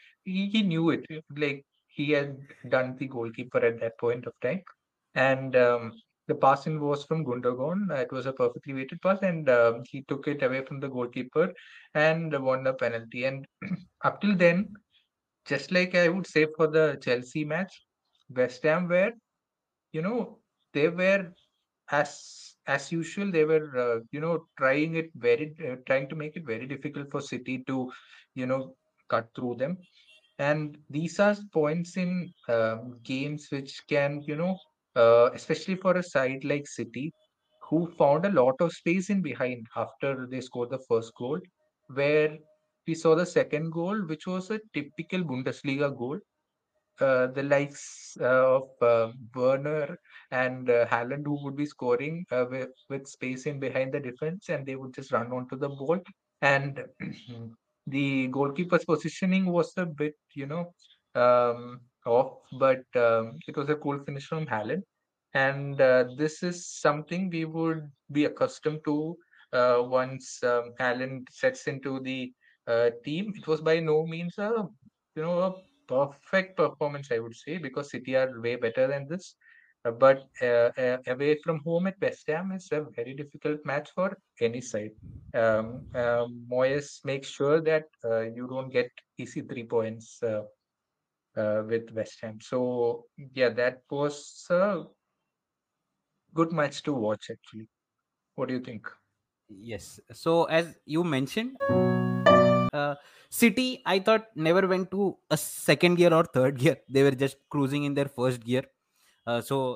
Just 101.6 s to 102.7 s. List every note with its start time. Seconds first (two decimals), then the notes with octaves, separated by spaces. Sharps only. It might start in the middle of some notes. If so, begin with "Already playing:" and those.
Already playing: C#5
101.69 B2 F#3
102.26 B2 F#3 D5